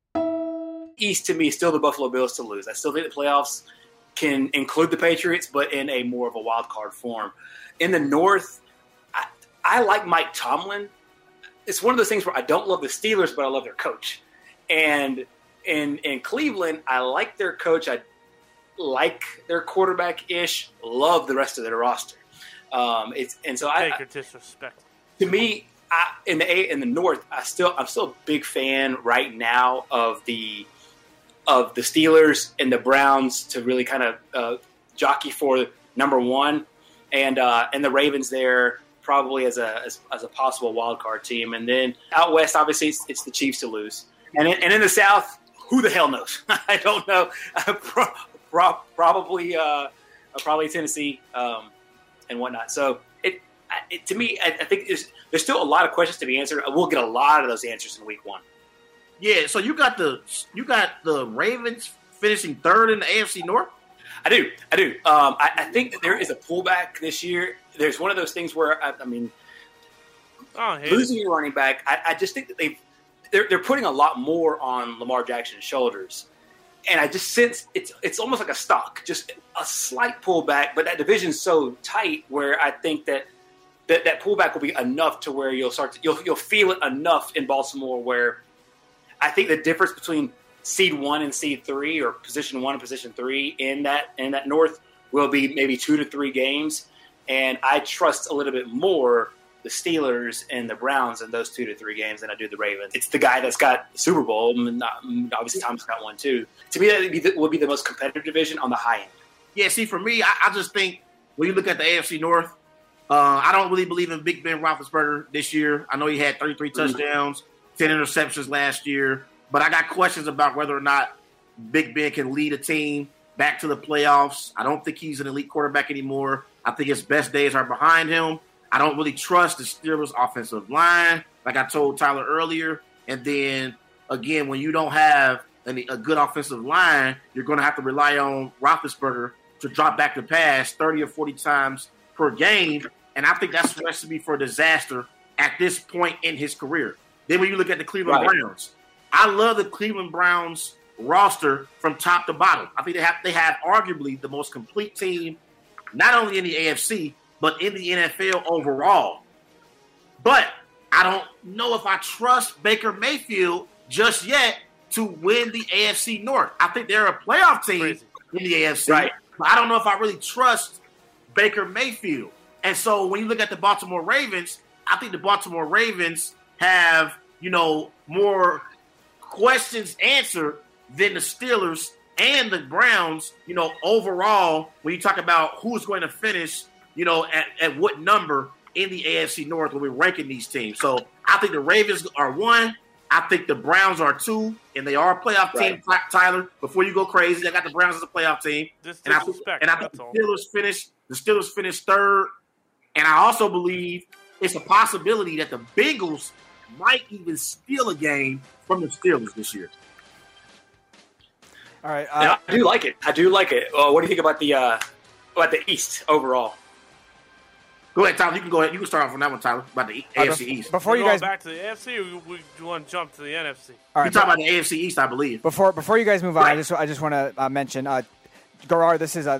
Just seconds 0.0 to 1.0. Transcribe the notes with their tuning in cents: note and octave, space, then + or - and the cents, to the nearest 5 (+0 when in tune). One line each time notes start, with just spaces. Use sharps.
E4 -35 E5 +0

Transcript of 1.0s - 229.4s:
East to me is still the Buffalo Bills to lose. I still think the playoffs can include the Patriots, but in a more of a wild card form. In the North, I, I like Mike Tomlin. It's one of those things where I don't love the Steelers, but I love their coach. And in in Cleveland, I like their coach. I like their quarterback ish. Love the rest of their roster. Um, it's and so I Take your disrespect. to me, I, in the A in the North, I still I'm still a big fan right now of the of the Steelers and the Browns to really kind of uh, jockey for number one, and uh, and the Ravens there probably as a as, as a possible wild card team, and then out west, obviously it's, it's the Chiefs to lose, and in, and in the South, who the hell knows? I don't know. Pro- pro- probably uh, probably Tennessee um, and whatnot. So it, it to me, I, I think there's, there's still a lot of questions to be answered. We'll get a lot of those answers in week one. Yeah, so you got the you got the Ravens finishing third in the AFC North. I do, I do. Um, I, I think that there is a pullback this year. There's one of those things where I, I mean, Oh, hey. losing your running back, I, I just think that they've they're, they're putting a lot more on Lamar Jackson's shoulders, and I just sense it's it's almost like a stock, just a slight pullback. But that division's so tight where I think that that, that pullback will be enough to where you'll start to, you'll you'll feel it enough in Baltimore where I think the difference between seed one and seed three, or position one and position three in that in that North, will be maybe two to three games, and I trust a little bit more the Steelers and the Browns in those two to three games than I do the Ravens. It's the guy that's got the Super Bowl, obviously Tom's got one too. To me, that would be, the, would be the most competitive division on the high end. Yeah, see, for me, I, I just think when you look at the AFC North, uh, I don't really believe in Big Ben Roethlisberger this year. I know he had 33 Mm-hmm. touchdowns, 10 interceptions last year, but I got questions about whether or not Big Ben can lead a team back to the playoffs. I don't think he's an elite quarterback anymore. I think his best days are behind him. I don't really trust the Steelers' offensive line, like I told Tyler earlier. And then again, when you don't have any, a good offensive line, you're going to have to rely on Roethlisberger to drop back the pass 30 or 40 times per game. And I think that's a recipe for disaster at this point in his career. Then when you look at the Cleveland Right. Browns, I love the Cleveland Browns roster from top to bottom. I think they have they have arguably the most complete team, not only in the AFC but in the NFL overall. But I don't know if I trust Baker Mayfield just yet to win the AFC North. I think they're a playoff team in the AFC, Right. but I don't know if I really trust Baker Mayfield. And so when you look at the Baltimore Ravens, I think the Baltimore Ravens have, you know, more questions answered than the Steelers and the Browns, you know, overall, when you talk about who's going to finish, you know, at, at what number in the AFC North when we're ranking these teams. So I think the Ravens are one. I think the Browns are two, and they are a playoff team. Tyler, before you go crazy, I got the Browns as a playoff team, Just and I, think, and I think that's the all. Steelers finish. The Steelers finished third, and I also believe it's a possibility that the Bengals might even steal a game from the Steelers this year. All right. Uh, I do like it. I do like it. Uh, what do you think about the uh, about the East overall? Go ahead, Tyler. You can go ahead. You can start off on that one, Tyler, about the Uh, AFC bef- East. before We you going guys- back to the AFC, or we, we, want to jump to the NFC? all You right. talk about the AFC East, I believe. Before before you guys move on, I just I just want to uh, mention uh, Garard. This is uh,